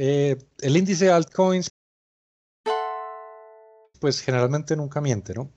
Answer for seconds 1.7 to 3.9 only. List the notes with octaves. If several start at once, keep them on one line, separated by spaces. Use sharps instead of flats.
A4 E5 F#5 C6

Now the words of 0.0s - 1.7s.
eh, el índice de altcoins,